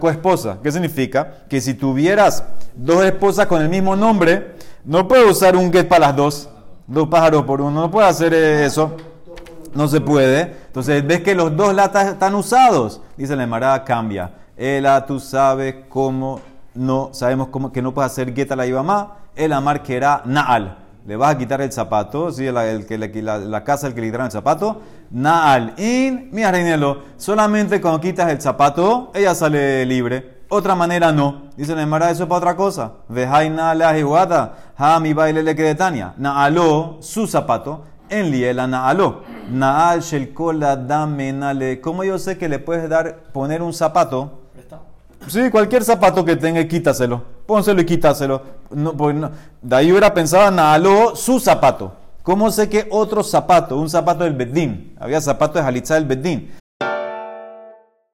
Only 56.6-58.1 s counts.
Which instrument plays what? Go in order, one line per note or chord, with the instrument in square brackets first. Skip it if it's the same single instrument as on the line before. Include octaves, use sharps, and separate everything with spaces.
[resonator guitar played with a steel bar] A3 F#4 A#4 D5 G5 A5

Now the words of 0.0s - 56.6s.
coesposa. ¿Qué significa? Que si tuvieras dos esposas con el mismo nombre, no puedes usar un get para las dos. Dos pájaros por uno. No puedes hacer eso. No se puede. Entonces, ves que los dos latas están usados. Dice la Emara, cambia. Ela, tú sabes cómo no, sabemos cómo, que no puedes hacer get a la Ibamá. El amar que era Naal. Le vas a quitar el zapato, ¿sí? la, el la, la casa el que le quitaron el zapato. Naal. In, mira, Reinelo, solamente cuando quitas el zapato, ella sale libre. Otra manera no. Dice la Emara, eso es para otra cosa. Vejaina la jiguata, ha mi baile le quedetania. Naalo, su zapato, en liela naalo. Naal shel dame nale. ¿Cómo yo sé que le puedes dar, poner un zapato? Sí, cualquier zapato que tenga, quítaselo. Pónselo y quítaselo. No, pues no. De ahí hubiera pensado, naalo, su zapato. ¿Cómo sé que otro zapato, un zapato del Bedín, había zapato de Jalitza del Bedín,